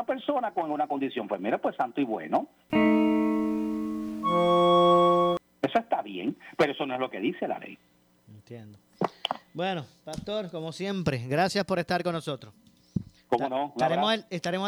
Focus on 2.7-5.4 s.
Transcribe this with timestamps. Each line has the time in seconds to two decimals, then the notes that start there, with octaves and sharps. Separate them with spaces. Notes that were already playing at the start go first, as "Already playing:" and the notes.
2.73 A3 D#4
4.24 F3 C#6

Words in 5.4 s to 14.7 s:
eso está bien, pero eso no es lo que dice la ley. Entiendo. Bueno, pastor, como siempre, gracias por estar con nosotros. ¿Cómo no? Estaremos, estaremos